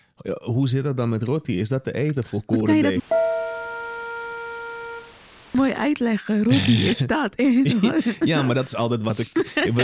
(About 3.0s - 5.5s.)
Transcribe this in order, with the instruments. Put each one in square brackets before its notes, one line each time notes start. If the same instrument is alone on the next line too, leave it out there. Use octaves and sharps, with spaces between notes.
[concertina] A#4 [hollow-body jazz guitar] E5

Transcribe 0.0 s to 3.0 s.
Hoe zit dat dan met roti? Is dat te eten, Wat volkoren kan je dat deeg?